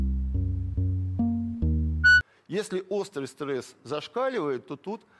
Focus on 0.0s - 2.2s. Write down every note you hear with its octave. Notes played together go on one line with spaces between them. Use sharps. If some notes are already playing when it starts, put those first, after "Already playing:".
Already playing: C2
F#2
F#2
A#3
D#2
F#6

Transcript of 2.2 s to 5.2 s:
Если острый стресс зашкаливает, то тут,